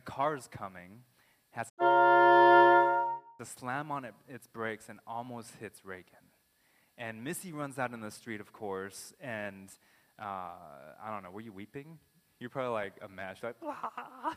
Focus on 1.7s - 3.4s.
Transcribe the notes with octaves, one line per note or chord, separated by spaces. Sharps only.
C#3 F4 F5 A#5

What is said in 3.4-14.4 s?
a slam on it, its brakes, and almost hits Reagan. And Missy runs out in the street, of course, and uh, I don't know, were you weeping? You're probably like a match, like,